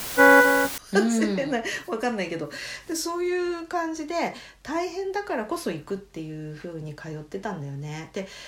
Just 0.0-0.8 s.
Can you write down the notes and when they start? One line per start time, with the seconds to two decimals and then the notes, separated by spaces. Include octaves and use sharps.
0.18 C#4 B4
0.44 C#4